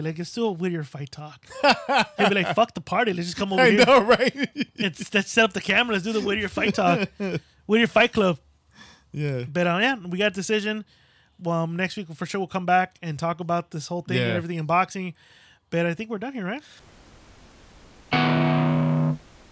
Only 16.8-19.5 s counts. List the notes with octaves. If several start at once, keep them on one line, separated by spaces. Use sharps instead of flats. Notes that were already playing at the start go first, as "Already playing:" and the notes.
D#3 B3 C5 F#5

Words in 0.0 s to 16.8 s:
like, it's still a Whittier fight talk, He'd be like, "Fuck the party, let's just come over I here. know, right? It's let's set up the camera, let's do the Whittier fight talk, Whittier fight club." yeah. But uh, yeah, we got a decision. Well, um, next week for sure we'll come back and talk about this whole thing and Yeah. everything in boxing. But I think we're done here, right?